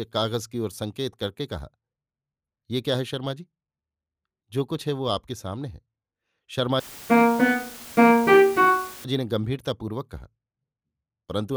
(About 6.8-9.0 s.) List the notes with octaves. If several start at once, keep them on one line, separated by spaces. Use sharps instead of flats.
A#3
B3
A#3
G4
F#4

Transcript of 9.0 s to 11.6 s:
जी ने गंभीरतापूर्वक कहा, परंतु